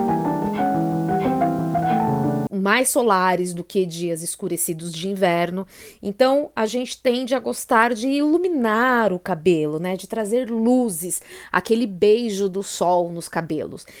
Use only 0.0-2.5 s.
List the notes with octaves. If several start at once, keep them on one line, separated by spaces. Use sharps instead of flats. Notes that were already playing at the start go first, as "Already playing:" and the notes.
Already playing: G3 A#3 G5
E3 G#5
D4 A5
G#3 A5
C#4 F#5
E3
E3
G3 F#5
C4 G5
E3 F5
E3
E3 F5
F#5
A3 G5
A5
C#3
D4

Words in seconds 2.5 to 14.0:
mais solares do que dias escurecidos de inverno. Então, a gente tende a gostar de iluminar o cabelo, né, de trazer luzes, aquele beijo do sol nos cabelos.